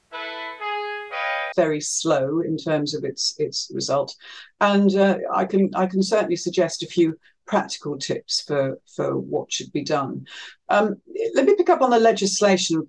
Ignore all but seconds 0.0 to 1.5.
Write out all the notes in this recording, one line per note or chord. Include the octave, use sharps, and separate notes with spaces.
E4 A4 B4
G#4
B4 C#5 D#5 F5 G5